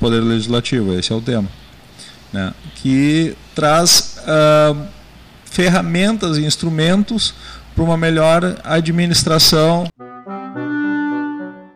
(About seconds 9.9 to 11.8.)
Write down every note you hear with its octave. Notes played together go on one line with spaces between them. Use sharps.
B2 B3
G3 C4
B2 D4
G3
B2
F#3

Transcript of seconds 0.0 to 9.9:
Poder Legislativo. Esse é o tema. Né? Que traz uh, ferramentas e instrumentos para uma melhor administração